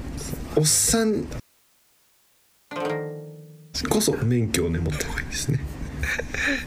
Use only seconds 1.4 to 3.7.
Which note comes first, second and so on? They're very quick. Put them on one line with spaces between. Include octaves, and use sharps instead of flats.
D4 F3 D3 D#3 A#3